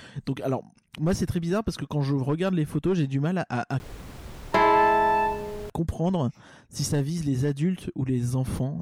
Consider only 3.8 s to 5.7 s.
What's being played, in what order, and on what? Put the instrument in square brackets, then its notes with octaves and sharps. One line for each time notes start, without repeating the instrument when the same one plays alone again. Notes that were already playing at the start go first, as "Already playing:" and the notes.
[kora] G#3 [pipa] E4 [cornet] A5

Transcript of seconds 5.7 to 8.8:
comprendre si ça vise les adultes ou les enfants.